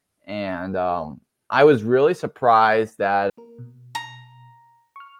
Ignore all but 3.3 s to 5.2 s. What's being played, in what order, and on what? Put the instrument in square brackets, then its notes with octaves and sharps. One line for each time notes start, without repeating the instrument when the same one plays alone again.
[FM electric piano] A#3 A#4
B2
[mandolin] A#5
[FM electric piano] C#6 F6